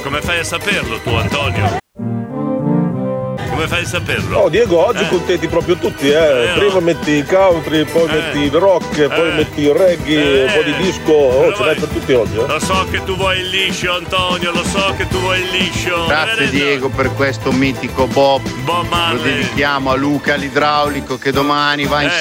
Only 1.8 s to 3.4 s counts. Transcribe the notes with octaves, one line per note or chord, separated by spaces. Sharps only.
A#2 G3 A#3
D3 A3 C4
D3 F3 A#3
C3 G3 C4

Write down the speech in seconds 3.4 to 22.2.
Come fai a saperlo? Oh Diego, oggi Eh. contenti proprio tutti, eh. Eh, Prima no. metti country, poi Eh. metti il rock, poi Eh. metti il reggae, un po' di disco. Oh, ce l'hai per tutti oggi, eh. Lo so che tu vuoi il liscio Antonio, lo so che tu vuoi il liscio. Grazie? Diego per questo mitico Bob. Lo Marley. dedichiamo a Luca l'idraulico che domani va in Eh.